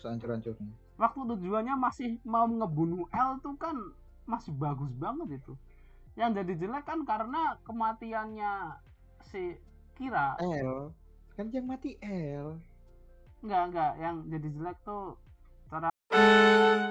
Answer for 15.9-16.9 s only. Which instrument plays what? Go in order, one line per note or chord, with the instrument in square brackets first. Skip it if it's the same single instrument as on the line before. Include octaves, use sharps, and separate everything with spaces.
[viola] G#3 F#5 [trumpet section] A4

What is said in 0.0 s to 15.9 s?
sehancur-hancurnya. waktu tujuannya masih mau ngebunuh L tuh kan masih bagus banget itu yang jadi jelek kan karena kematiannya si Kira L kan yang mati L. enggak enggak yang jadi jelek tuh cara